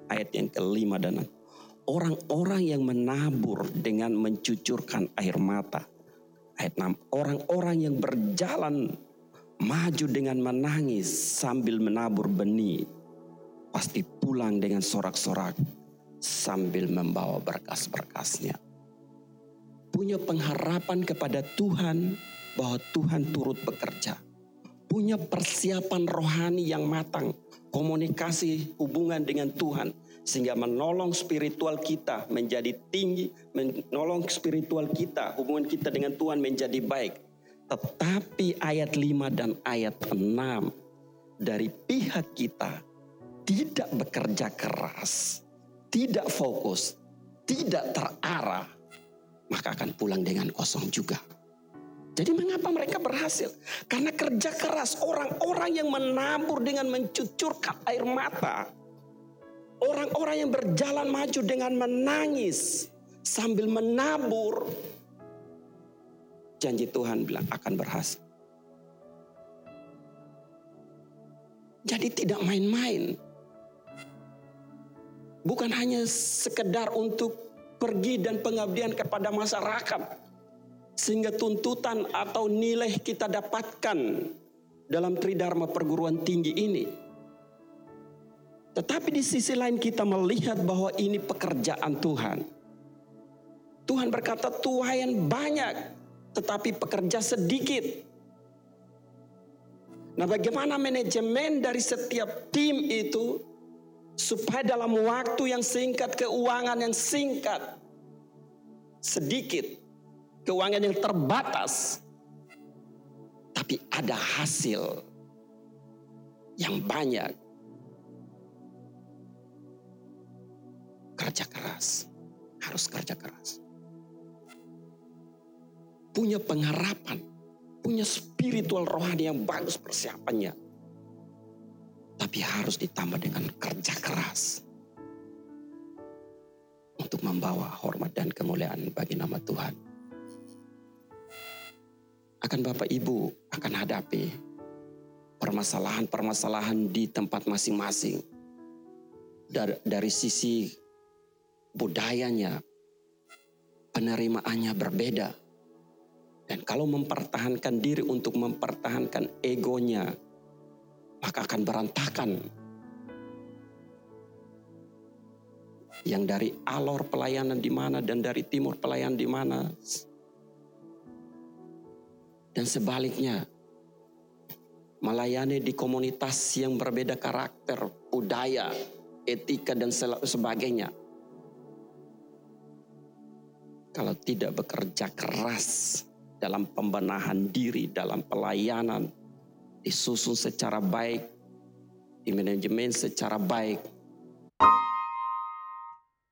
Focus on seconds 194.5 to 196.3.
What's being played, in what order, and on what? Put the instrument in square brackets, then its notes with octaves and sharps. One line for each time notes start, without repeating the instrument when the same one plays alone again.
[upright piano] A#5 C6 D#6